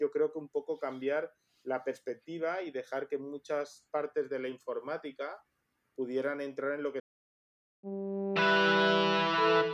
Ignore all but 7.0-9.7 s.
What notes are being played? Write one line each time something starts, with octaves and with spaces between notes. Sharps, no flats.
G3
E3 B4
A4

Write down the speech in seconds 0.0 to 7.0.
yo creo que un poco cambiar la perspectiva y dejar que muchas partes de la informática pudieran entrar en lo que